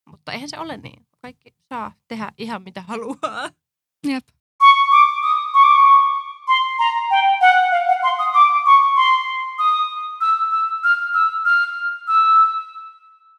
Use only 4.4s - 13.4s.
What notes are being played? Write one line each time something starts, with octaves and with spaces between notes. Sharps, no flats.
C#6
D6
D#6
C#6
D6
C#6
C6
A#5
G5
F#5
F5
F#5
C6
D#6
D6
C#6
C6
D#6
E6
E6
F6
E6
F6
E6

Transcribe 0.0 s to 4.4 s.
Mutta eihän se ole niin. Kaikki saa tehdä ihan mitä haluaa. Jep,